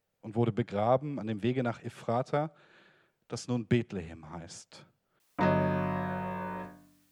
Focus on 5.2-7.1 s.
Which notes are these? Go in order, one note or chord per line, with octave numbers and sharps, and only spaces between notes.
G1 F#3 D#5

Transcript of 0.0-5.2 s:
und wurde begraben an dem Wege nach Ephrata, das nun Bethlehem heißt.